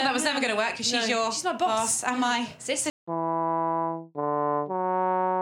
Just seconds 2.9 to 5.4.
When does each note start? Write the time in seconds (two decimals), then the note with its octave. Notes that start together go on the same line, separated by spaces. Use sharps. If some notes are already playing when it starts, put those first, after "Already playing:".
3.09 E3
4.16 D3
4.69 F#3